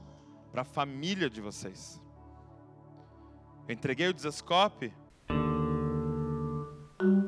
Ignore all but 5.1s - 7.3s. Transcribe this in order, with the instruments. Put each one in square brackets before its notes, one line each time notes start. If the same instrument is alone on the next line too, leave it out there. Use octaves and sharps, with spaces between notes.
[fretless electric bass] D#2 [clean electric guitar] D3
[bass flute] G3 [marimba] F#4